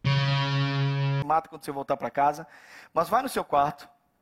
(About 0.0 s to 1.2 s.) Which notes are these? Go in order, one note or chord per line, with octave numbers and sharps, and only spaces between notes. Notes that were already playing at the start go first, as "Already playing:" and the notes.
C#3